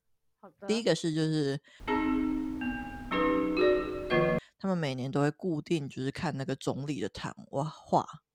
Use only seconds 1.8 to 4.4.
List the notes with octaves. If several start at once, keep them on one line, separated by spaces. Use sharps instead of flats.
C4 D#4 G#4 A#5
B3
F#3 C#4 D#4 G4 B4
F#4 G#4 D5
D#3 F3 A#3 F4 B4 D#5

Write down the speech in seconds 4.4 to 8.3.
他们每年都会固定就是看那个总理的谈话。